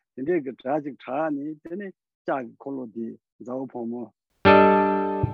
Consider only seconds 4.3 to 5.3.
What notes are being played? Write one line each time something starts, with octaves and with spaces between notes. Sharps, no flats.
G3 D4 A4 D#5